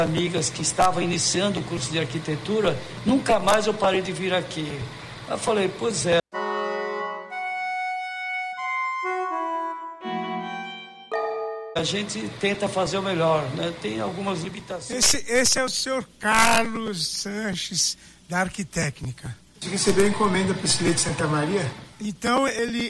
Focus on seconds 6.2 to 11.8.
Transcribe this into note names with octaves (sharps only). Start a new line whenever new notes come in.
F#3 G#3 F#4 B5
F#5
C6
F#4
E4
F3 A3 A#3 E4 F#4
G5
A4 E5 G#5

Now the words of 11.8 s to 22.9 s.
a gente tenta fazer o melhor, né? Tem algumas limitações. Esse, esse é o senhor Carlos Sanches, da Arquitécnica. Você recebeu encomenda para esse de Santa Maria? Então, ele,